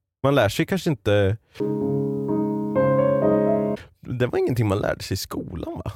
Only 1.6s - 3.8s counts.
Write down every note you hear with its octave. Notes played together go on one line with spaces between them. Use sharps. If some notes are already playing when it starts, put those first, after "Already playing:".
Already playing: C#3 G#3 D#4
C#3
G#3 D#4
C#3 C5
C#5
G#3 D#4 D#5
E5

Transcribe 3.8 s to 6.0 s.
det var ingenting man lärde sig i skolan va?